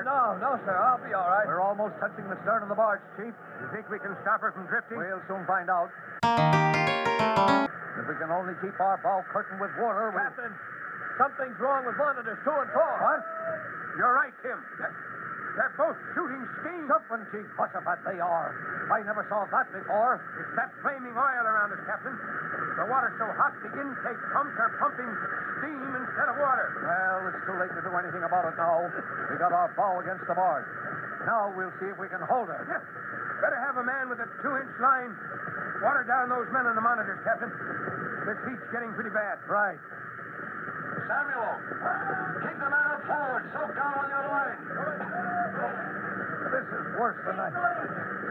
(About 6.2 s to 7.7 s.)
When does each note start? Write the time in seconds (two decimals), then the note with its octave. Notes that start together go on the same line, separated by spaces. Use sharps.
6.23 A#3
6.37 D#3
6.53 G4
6.74 F4
6.87 C#5
7.05 A#4
7.19 A3
7.36 G3
7.48 C#4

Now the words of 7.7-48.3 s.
If we can only keep our bow curtained with water, we... Captain, something's wrong with monitors two and four. What? You're right, Tim. They're, they're both shooting steam. Jumping, Chief. Hussabat they are. I never saw that before. It's that flaming oil around us, Captain. The water's so hot, the intake pumps are pumping steam instead of water. Well, it's too late to do anything about it now. We got our bow against the barge. Now we'll see if we can hold her. Yeah. Better have a man with a two-inch line. Water down those men on the monitors, Captain. This heat's getting pretty bad. Right. Samuel, keep the man up forward. Soak down on your line. This is worse than I...